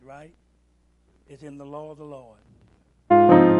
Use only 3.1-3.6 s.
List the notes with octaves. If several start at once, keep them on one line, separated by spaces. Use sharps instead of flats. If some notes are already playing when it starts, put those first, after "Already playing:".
Already playing: G#2 F4
F3 C4 D#4